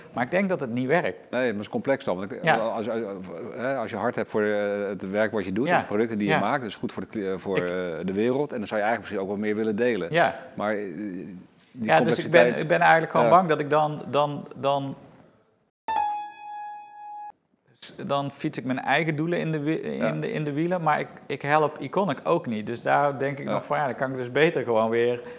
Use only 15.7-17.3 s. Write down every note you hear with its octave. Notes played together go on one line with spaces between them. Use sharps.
A5
G#5